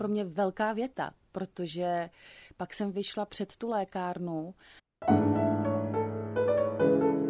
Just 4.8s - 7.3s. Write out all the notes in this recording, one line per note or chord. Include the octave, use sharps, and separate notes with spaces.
E5
G#2 E3 A3 D4 F#5
E5
C#5
A4
B4
D5
C#5
C#3 E3 G#3 B4
A4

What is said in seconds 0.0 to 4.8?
pro mě velká věta, protože pak jsem vyšla před tu lékárnu